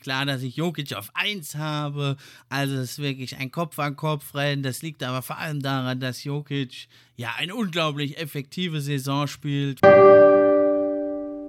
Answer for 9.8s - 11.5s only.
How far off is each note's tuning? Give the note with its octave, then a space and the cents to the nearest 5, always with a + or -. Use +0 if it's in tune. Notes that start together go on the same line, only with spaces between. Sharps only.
D4 +0 G4 +0